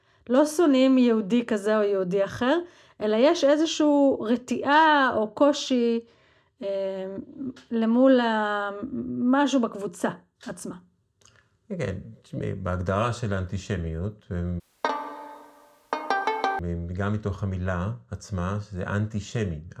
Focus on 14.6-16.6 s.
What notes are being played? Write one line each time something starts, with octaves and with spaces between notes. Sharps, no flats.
D#4
D4
D#4
G4
A4
G4